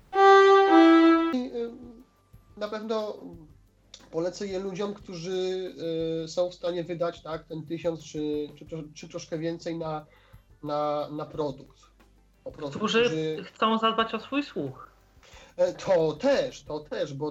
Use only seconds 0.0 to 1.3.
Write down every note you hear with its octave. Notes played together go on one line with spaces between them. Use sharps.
G4
E4